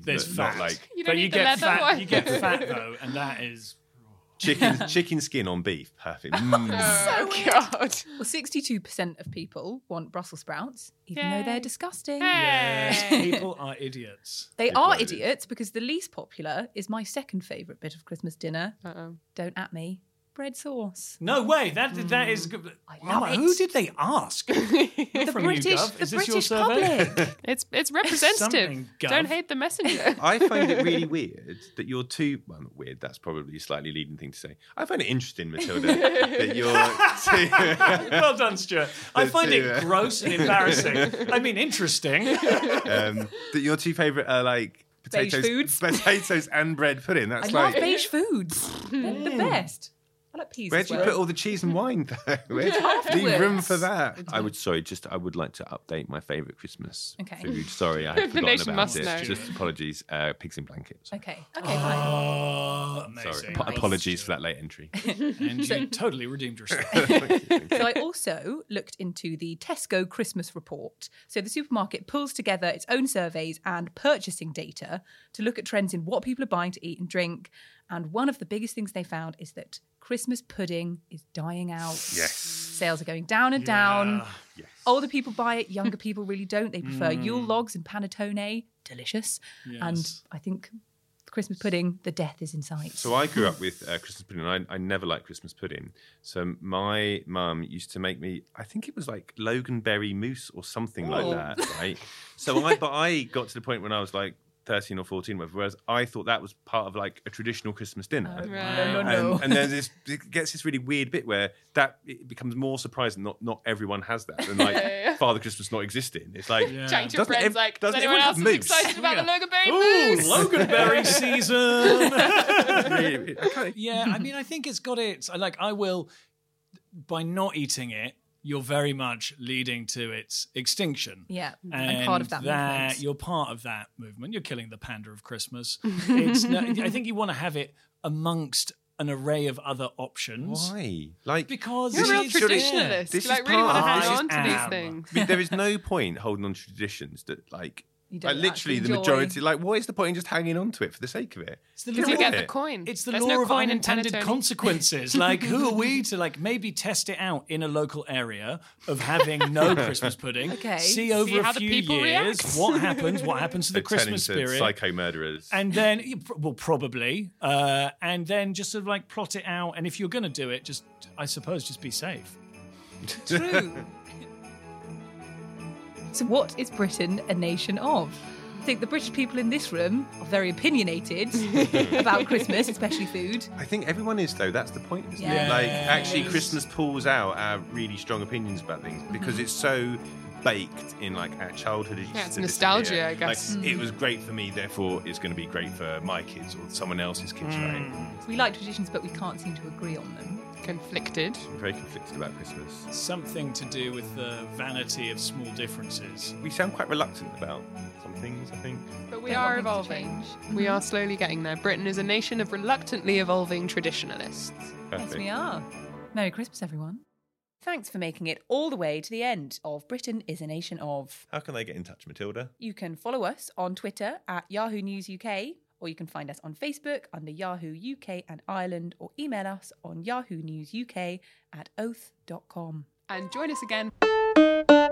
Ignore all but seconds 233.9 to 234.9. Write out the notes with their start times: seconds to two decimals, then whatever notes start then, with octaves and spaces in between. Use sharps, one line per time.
234.02 A4
234.36 D#4
234.69 D4